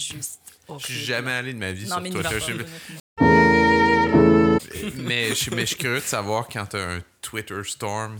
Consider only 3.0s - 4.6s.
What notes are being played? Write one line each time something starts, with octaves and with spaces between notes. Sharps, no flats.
E2 C#3 E3 A3 A#4
E2 C#3 E3 A3 A4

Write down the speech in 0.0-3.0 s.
juste. Je suis jamais allé de ma vie sur Twitter.